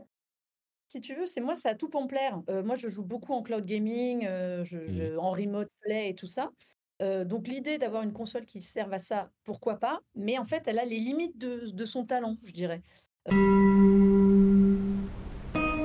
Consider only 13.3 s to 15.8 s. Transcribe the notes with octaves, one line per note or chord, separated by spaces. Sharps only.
G3
D#4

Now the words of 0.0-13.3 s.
Si tu veux, c'est moi, ça a tout pour me plaire. Euh, moi, je joue beaucoup en cloud gaming, euh, je- je- en remote play et tout ça. Euh, donc, l'idée d'avoir une console qui serve à ça, pourquoi pas? Mais en fait, elle a les limites de, de son talent, je dirais.